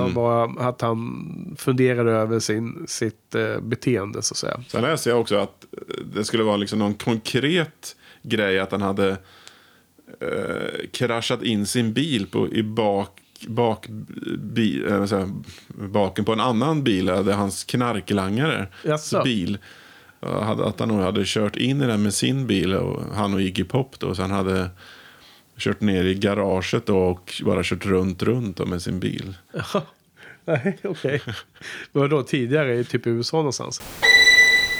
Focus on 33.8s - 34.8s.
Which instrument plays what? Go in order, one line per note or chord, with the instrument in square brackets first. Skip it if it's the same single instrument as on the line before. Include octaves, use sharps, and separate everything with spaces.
[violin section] B6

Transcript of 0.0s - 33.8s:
han bara, att han funderade över sin, sitt eh, beteende så att säga. Sen läste jag också att eh, det skulle vara liksom någon konkret grej att han hade eh, kraschat in sin bil på, i bak, bak, bi, eh, här, baken på en annan bil. Hade hans knarklangare Jaså? bil. Hade, att han nog hade kört in i den med sin bil. Och han och Iggy Pop då. Så han hade kört ner i garaget då och bara kört runt, runt då med sin bil. Nej, okej. Det var då tidigare i typ USA någonstans?